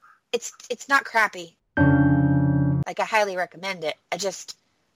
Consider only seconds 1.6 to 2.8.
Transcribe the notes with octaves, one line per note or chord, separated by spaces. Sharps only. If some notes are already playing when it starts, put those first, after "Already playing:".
F2 C#3 C#4 D4 G6